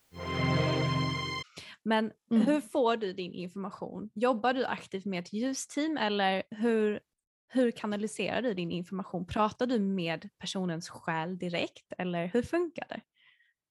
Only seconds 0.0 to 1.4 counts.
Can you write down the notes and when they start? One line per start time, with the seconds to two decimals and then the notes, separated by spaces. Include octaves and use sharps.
0.10 F2 C3 D#3 C6
0.95 C6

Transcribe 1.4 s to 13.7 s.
Men mm. hur får du din information? Jobbar du aktivt med ett ljusteam eller hur, hur kanaliserar du din information? Pratar du med personens själ direkt eller hur funkar det?